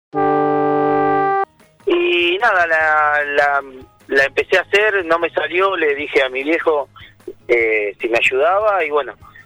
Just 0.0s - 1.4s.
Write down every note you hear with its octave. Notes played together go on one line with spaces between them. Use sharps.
D3 G4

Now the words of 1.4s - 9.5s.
Y nada, la, la, la empecé a hacer, no me salió, le dije a mi viejo eh, si me ayudaba y bueno,